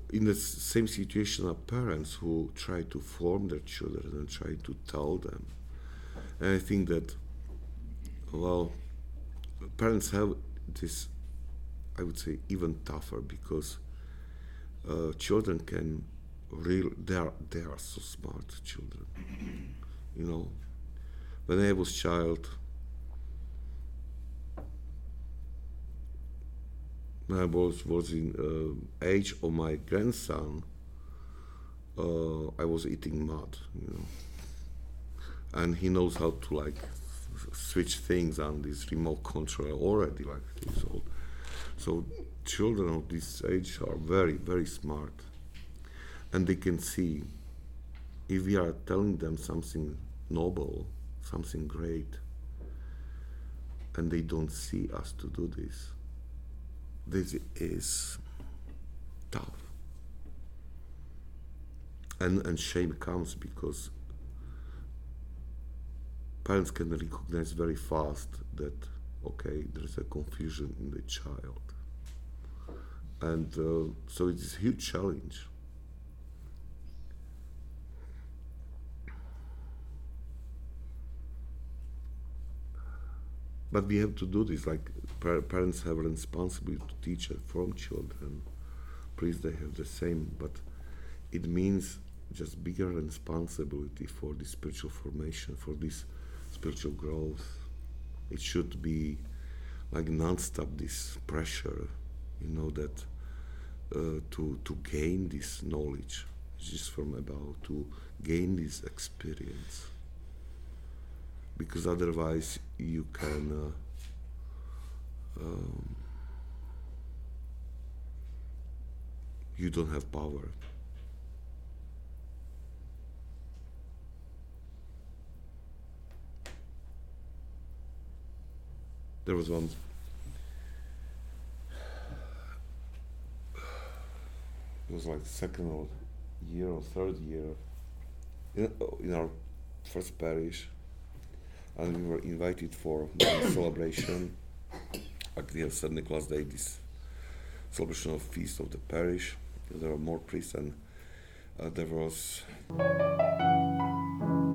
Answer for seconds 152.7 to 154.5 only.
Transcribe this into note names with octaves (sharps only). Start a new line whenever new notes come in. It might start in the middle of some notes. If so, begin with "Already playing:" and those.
Already playing: F#2 C#3 E3
C#5
D5
E5
F#2 C#3 E3 F#5
B5
F#2 C#3 E3 G#3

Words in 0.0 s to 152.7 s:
in the same situation are parents who try to form their children and try to tell them. I think that well, parents have this, I would say, even tougher because uh, children can real they are they are so smart children you know. When i was child when i was was in uh, age of my grandson uh, i was eating mud you know and he knows how to like switch things on this remote control already like he's old So children of this age are very, very smart. And they can see if we are telling them something noble, something great, and they don't see us to do this, this is tough. And, and shame comes because parents can recognize very fast that okay there's a confusion in the child. And uh, so it's a huge challenge. But we have to do this like par- parents have a responsibility to teach from children. Priests they have the same but it means just bigger responsibility for this spiritual formation for this spiritual growth it should be like non-stop this pressure you know that uh, to to gain this knowledge. Just from above to gain this experience. Because otherwise you can uh, um, you don't have power there was one. It was like second or year or third year in, in our first parish. And we were invited for celebration like we have St. Nicholas Day this celebration of feast of the parish. There were more priests and uh, there was